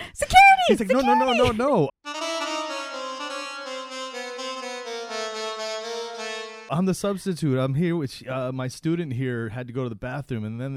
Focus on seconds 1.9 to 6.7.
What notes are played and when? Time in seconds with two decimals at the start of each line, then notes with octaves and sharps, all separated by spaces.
2.06 D4
2.14 D#4
2.21 E4
2.40 D4
2.45 D#4
2.69 C#4
2.93 C4
3.19 D4
3.30 C#4
3.65 C4
3.89 C4
4.13 B3
4.38 C4
4.56 C4
4.62 B3
4.86 A#3
5.09 A3
5.34 A3
5.58 A3
5.82 A#3
6.14 A#3
6.18 A3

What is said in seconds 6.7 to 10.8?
I'm the substitute. I'm here with uh, my student here had to go to the bathroom, and then